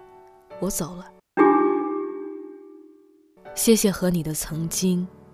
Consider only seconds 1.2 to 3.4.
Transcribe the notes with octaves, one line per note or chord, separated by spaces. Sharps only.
D4 D#4 F4 G4 G#5 D6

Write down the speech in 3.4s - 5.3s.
谢谢和你的曾经，